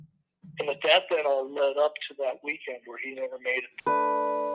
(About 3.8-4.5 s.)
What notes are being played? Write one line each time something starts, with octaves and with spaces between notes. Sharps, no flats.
A3 D4 B4